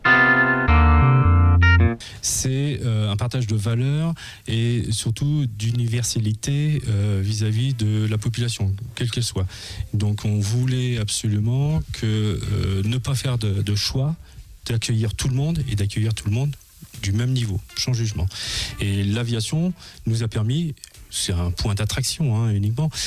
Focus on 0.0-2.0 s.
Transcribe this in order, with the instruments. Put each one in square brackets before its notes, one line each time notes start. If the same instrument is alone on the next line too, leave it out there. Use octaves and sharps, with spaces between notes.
[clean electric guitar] C3 B3 F4
[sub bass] D#2 [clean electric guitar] D3 A#3
[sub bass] C3
F2
[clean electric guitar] A#4
A#2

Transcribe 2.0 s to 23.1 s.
c'est euh, un partage de valeurs et surtout d'universalité euh, vis-à-vis de la population, quelle qu'elle soit. Donc on voulait absolument que euh, ne pas faire de choix, d'accueillir tout le monde et d'accueillir tout le monde du même niveau, sans jugement. Et l'aviation nous a permis c'est un point d'attraction hein, uniquement,